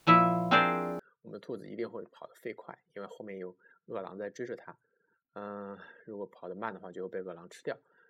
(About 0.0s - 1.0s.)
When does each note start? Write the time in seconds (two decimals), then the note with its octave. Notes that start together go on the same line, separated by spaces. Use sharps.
0.07 A#2 F3 E4 E5
0.51 C4 D4 G#4 A#4 C5 D5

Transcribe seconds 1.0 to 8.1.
我们的兔子一定会跑得飞快，因为后面有饿狼在追着它。嗯，如果跑得慢的话，就会被饿狼吃掉。